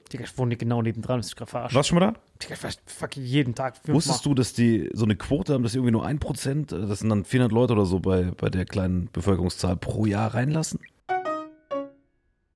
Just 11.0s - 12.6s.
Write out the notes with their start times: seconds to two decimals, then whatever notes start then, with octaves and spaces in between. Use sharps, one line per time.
11.09 F#4 F#5
11.25 D#4 D#5
11.71 C#4 C#5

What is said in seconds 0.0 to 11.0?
Digga, ich wohne genau nebendran, das ist gerade verarscht. Warst du schon mal da? Digga, ich fucking jeden Tag. Wusstest du, dass die so eine Quote haben, dass irgendwie nur ein Prozent, äh, das sind dann 400 Leute oder so bei, bei der kleinen Bevölkerungszahl pro Jahr reinlassen?